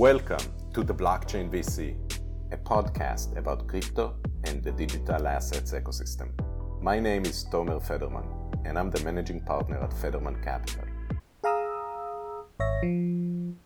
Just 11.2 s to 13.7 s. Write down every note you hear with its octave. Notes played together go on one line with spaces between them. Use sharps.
G#4 F5 A#5 D#6 E6
G#1 C#5 E5 A#6
F3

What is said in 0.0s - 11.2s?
Welcome to the Blockchain VC, a podcast about crypto and the digital assets ecosystem. My name is Tomer Federman, and I'm the managing partner at Federman Capital.